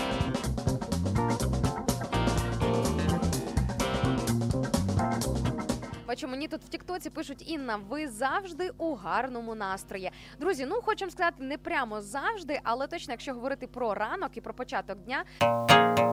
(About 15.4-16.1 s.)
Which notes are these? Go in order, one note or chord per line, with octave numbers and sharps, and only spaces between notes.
A#2
F3 A#3 D#4 G#4
A#2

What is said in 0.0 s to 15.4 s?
Бачу, мені тут в Тіктоці пишуть Інна, ви завжди у гарному настрої. Друзі, ну хочемо сказати, не прямо завжди, але точно, якщо говорити про ранок і про початок дня,